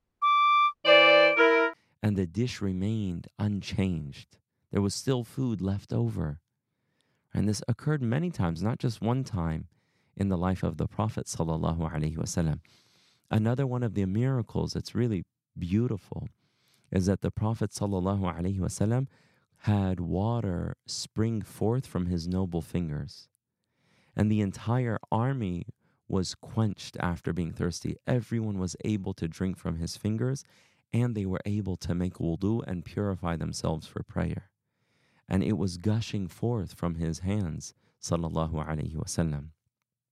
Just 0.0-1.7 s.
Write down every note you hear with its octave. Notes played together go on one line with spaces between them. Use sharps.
D6
E3 C5 D5 D7
E4 A#4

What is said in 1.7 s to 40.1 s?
And the dish remained unchanged. There was still food left over and this occurred many times, not just one time in the life of the Prophet. Another one of the miracles that's really beautiful is that the Prophet had water spring forth from his noble fingers. And the entire army was quenched after being thirsty. Everyone was able to drink from his fingers, and they were able to make wudu and purify themselves for prayer and it was gushing forth from his hands sallallahu alaihi wasallam